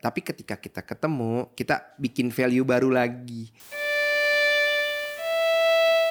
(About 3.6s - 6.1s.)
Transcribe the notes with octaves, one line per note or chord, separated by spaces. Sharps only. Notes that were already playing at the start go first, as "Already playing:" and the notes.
D5
E5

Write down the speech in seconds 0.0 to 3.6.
Tapi ketika kita ketemu, kita bikin value baru lagi.